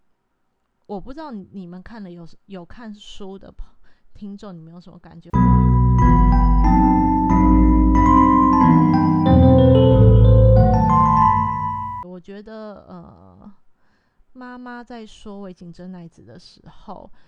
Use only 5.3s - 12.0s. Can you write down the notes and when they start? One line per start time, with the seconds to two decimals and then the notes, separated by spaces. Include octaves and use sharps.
5.33 B1 B2 F#3 B3 B5
5.99 G1 G2 E3 B3 B5
6.32 G5
6.64 G2 F#3 C4 D#4 A5
7.30 A1 G2 F#3 C4 D#4 B5
7.95 G2 F#3 C4 D#4 B5
8.06 C6
8.17 B5
8.53 A5
8.61 G2 E3 B3 D#4 B5
8.94 G5
9.26 E2 B2 F#3 C4 C5
9.43 C5
9.58 B4
9.75 A4
9.91 A1 A2 F#3 B4
10.25 C5
10.56 G2 D#3 A3 F#5
10.74 A5
10.90 C6
11.06 B5
11.17 A5
11.22 B5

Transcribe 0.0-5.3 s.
我不知道你们看了有有看书的听众你们有什么感觉？